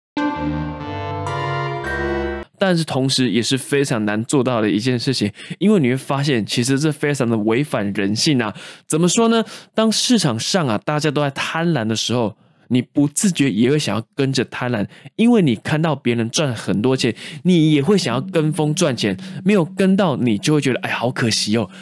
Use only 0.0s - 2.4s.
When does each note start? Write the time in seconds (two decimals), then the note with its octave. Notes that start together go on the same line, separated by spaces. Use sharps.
0.17 D4 C5
0.36 D#2
0.80 G2 D3
1.27 C#3 F4 A#4 D5 B5
1.84 C#2 E4 F#4 G6 A#6